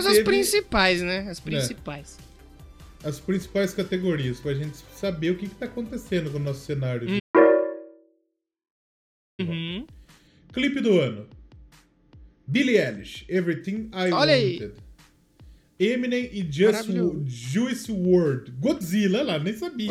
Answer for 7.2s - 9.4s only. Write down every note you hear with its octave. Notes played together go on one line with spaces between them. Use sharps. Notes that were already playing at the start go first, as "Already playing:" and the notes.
E4 F#4 A#4 C#5 D5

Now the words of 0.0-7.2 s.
as principais, né? As principais. As principais categorias, pra gente saber o que, que tá acontecendo com o nosso cenário de